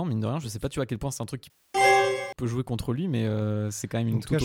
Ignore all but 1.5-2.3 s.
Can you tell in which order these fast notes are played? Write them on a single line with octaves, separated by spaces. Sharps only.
G4 C6 C5 C#5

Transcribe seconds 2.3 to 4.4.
peut jouer contre lui, mais euh, c'est quand même une En tout cas, toute je